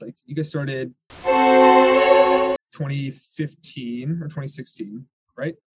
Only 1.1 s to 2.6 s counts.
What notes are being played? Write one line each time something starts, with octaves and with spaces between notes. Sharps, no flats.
C4 F#4 A4 C5
C#5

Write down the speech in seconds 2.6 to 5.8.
2015 or 2016, right?